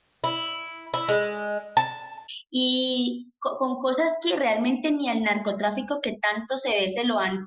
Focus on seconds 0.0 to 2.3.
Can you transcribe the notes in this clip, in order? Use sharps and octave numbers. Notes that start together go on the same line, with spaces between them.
E4
E4
G#3
A5